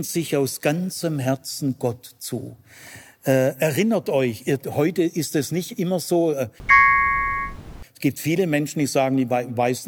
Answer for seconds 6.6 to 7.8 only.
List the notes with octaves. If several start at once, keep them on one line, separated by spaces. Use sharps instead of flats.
C#6 G#6 A#6 C7 C#7